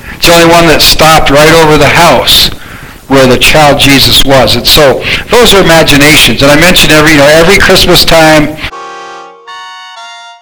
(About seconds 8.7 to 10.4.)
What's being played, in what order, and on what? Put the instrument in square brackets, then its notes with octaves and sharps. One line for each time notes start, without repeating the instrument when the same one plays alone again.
[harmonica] F3 C#4 G4 [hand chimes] A#4 C#6
[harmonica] F#5 A#5 [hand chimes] C#6 A6
[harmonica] F5 A#5